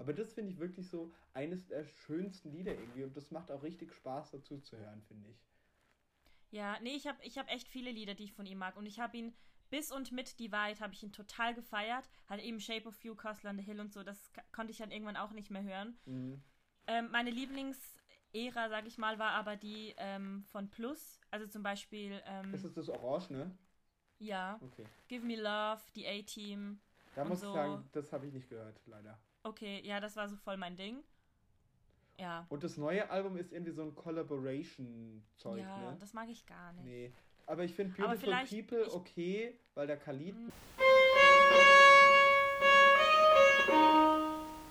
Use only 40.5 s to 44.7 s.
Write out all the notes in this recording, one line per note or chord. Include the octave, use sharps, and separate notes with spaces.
C5
C#5
C#5
C#5
D#5
C#5
D#4